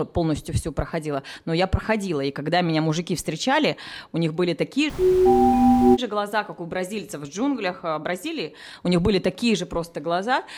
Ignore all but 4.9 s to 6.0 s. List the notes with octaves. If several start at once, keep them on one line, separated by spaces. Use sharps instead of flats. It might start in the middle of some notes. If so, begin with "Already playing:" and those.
F#4
B3 G5
B3
F#4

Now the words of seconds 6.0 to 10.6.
же глаза, как у бразильцев в джунглях э, Бразилии, у них были такие же просто глаза,